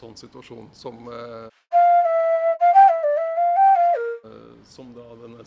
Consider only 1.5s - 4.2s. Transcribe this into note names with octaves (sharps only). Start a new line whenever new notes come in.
F5
F5
E5
F5
G5
E5
D5
E5
F5
G5
F5
A#4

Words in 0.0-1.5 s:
sånn situasjon som,